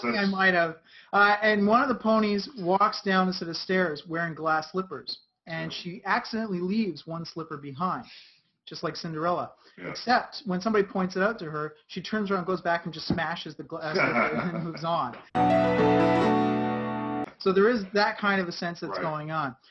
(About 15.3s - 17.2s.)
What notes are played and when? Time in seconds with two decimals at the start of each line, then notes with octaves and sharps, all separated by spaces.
15.35 E2 B2 F#3 D4 F#5
15.50 E5
15.64 B4
15.78 E2 B2 F#3 D4 A4
16.00 E4
16.15 E4
16.21 B2 A3 D4 F#4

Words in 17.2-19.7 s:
So there is that kind of a sense that's right. going on.